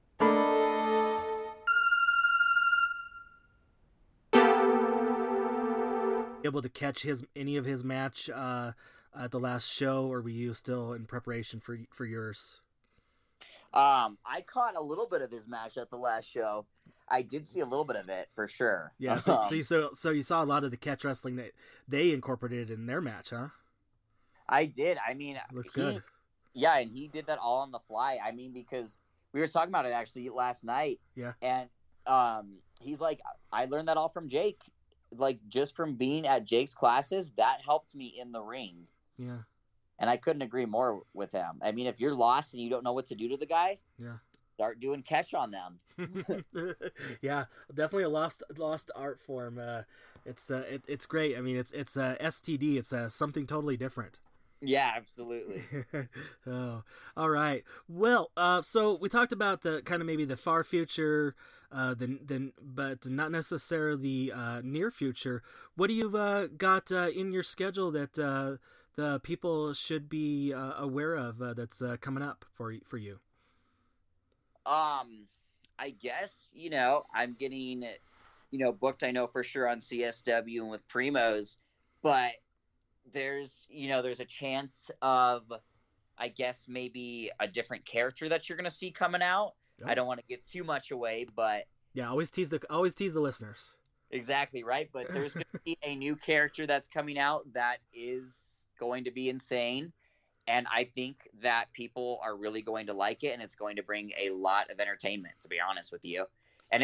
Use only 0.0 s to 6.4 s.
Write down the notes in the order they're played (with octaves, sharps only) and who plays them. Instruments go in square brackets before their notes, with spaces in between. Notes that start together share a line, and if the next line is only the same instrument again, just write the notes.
[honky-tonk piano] A3 [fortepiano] A#3 D4 B5 [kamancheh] A4 D#5
[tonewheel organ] F6
[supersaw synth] A#3 B3 G4 A4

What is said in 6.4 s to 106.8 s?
able to catch his any of his match uh at the last show, or were you still in preparation for for yours? Um, I caught a little bit of his match at the last show. I did see a little bit of it for sure. Yeah, so, Um, so you so so you saw a lot of the catch wrestling that they incorporated in their match, huh? I did. I mean, Looks good. Yeah, and he did that all on the fly. I mean, because we were talking about it actually last night. Yeah. And um, he's like, I learned that all from Jake. Like just from being at Jake's classes, that helped me in the ring. Yeah, And I couldn't agree more with him. I mean, if you're lost and you don't know what to do to the guy, yeah, start doing catch on them. yeah. Definitely a lost lost art form. Uh, it's uh, it, it's great. I mean, it's it's uh, STD. It's uh, something totally different. Yeah, absolutely. oh, all right. Well, uh, so we talked about the kind of maybe the far future, uh, the, the but not necessarily the uh, near future. What do you uh, got uh, in your schedule that uh, the people should be uh, aware of uh, that's uh, coming up for for you? Um, I guess you know I'm getting, you know, booked. I know for sure on CSW and with Primos, but there's you know there's a chance of, I guess maybe a different character that you're gonna see coming out. Yep. I don't want to give too much away, but Yeah, always tease the always tease the listeners. exactly right. But there's gonna be a new character that's coming out that is going to be insane. And I think that people are really going to like it, and it's going to bring a lot of entertainment, to be honest with you. And